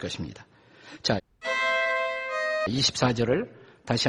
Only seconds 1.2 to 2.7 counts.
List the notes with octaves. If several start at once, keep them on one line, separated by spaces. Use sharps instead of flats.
C5 E5
C5
D#5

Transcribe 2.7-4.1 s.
24절을 다시